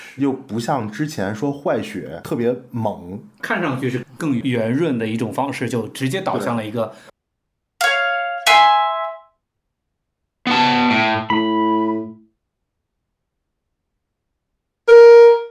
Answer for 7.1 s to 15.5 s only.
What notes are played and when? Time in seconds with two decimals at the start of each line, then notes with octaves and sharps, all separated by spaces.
7.81 C#5 F5
8.47 E5 G#5 C6 E6
10.47 B3 A5
10.90 A2
11.30 A2 B5
14.88 A#4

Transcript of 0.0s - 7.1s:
又不像之前说坏血特别猛，看上去是更圆润的一种方式，就直接导向了一个